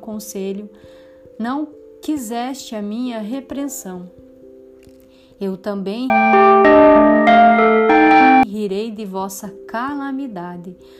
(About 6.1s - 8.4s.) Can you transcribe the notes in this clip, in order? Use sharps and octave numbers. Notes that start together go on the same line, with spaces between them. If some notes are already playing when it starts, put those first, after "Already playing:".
Already playing: A3 G5
G4
D4 D#5
A3
A3 F5
A4
D#4 G5
G5
C4